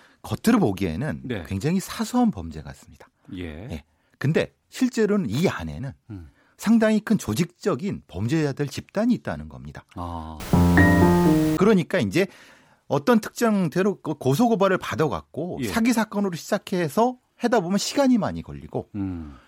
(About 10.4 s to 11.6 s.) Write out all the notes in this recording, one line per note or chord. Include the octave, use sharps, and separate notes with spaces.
F2
G2 A#6
F3
D#3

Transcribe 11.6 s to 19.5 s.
그러니까 이제 어떤 특정 대로 그 고소고발을 받아갖고 예. 사기 사건으로 시작해서 하다 보면 시간이 많이 걸리고 음.